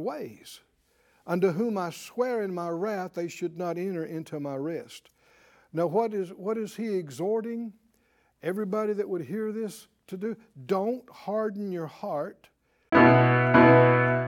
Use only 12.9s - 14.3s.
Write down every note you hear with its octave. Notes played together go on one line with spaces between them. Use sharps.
B2 B3 E4
B2 B3 E4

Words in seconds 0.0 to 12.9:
ways, unto whom I swear in my wrath they should not enter into my rest. Now, what is, what is he exhorting everybody that would hear this to do? Don't harden your heart